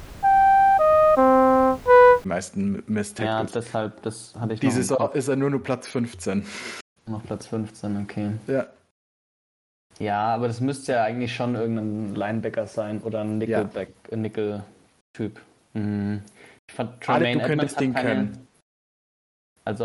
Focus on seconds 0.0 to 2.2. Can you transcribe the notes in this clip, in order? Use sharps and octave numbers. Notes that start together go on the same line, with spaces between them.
G5
D#5
C4
B4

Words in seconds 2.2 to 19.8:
meisten Miss Ja, deshalb, das hatte ich Die Saison ist er nur nur Platz 15. Noch Platz 15, okay. Ja. Ja, aber das müsste ja eigentlich schon irgendein Linebacker sein oder ein Nickelback, ja. Nickel-Typ. Mhm. Ich fand Tremaine du könntest den können. Also